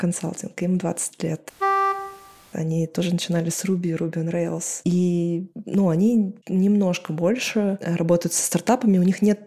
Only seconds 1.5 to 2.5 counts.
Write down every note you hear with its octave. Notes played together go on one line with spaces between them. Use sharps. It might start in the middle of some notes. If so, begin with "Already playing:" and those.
G4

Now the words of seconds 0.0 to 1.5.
консалтинг. Им 20 лет.